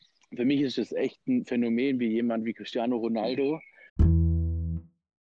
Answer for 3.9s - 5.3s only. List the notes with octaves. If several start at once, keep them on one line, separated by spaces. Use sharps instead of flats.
E2 E3